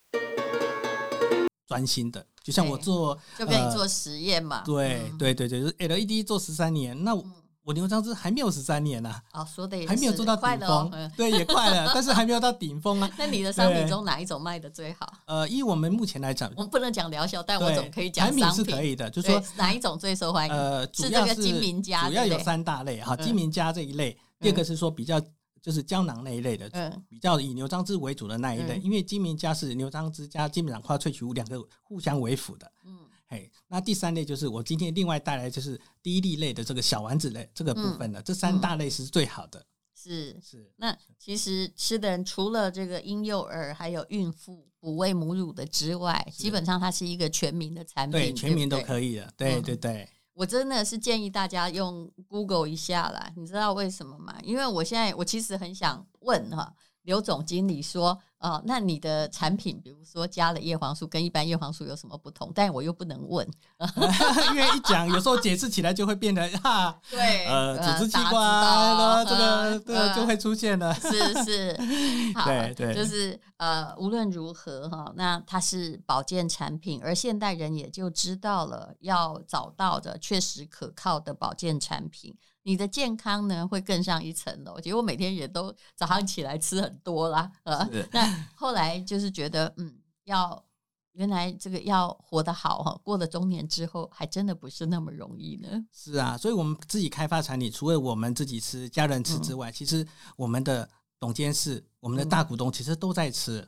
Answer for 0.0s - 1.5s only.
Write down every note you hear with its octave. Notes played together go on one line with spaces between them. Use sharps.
A#4 D5
A4 C#5
A#4
A4 C#5
A4 C#5
C#5
A#4
F4 A4